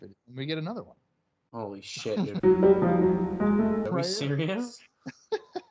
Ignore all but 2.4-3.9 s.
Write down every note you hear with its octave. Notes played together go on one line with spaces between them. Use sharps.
F#3
G3
F3
F#3
G#3
A3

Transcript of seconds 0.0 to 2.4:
It and we get another one. Holy shit, dude.